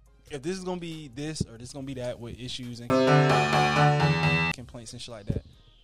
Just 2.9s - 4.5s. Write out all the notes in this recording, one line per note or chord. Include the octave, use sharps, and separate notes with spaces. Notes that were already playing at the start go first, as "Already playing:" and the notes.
Already playing: C3
D3
D2
D2
D3
E2
E2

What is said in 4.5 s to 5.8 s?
complaints and shit like that,